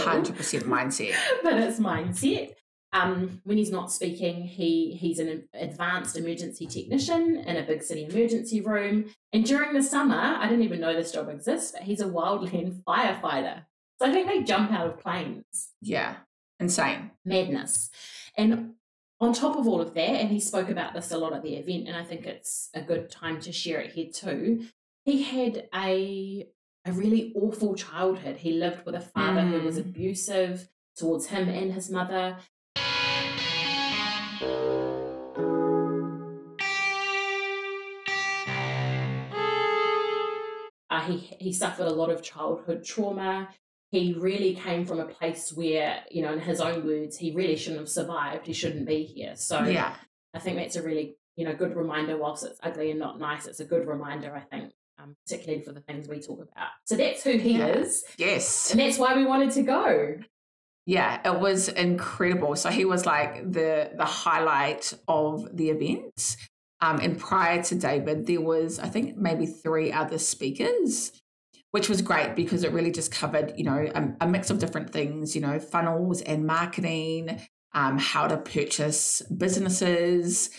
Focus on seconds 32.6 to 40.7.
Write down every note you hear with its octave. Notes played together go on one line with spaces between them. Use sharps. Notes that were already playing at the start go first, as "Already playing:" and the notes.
C#4 B4
B4 G#5
C#4
G#3
C2
E3 C#4 G#4 B4
G4
G4
C2
G#4 A4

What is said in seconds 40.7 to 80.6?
Uh, he he suffered a lot of childhood trauma. He really came from a place where, you know, in his own words, he really shouldn't have survived. He shouldn't be here. So yeah. I think that's a really, you know, good reminder. Whilst it's ugly and not nice, it's a good reminder. I think, um, particularly for the things we talk about. So that's who he yeah. is. Yes, and that's why we wanted to go. Yeah, it was incredible. So he was like the the highlight of the event. Um, and prior to David, there was, I think, maybe three other speakers, which was great because it really just covered, you know, a, a mix of different things, you know, funnels and marketing, um, how to purchase businesses.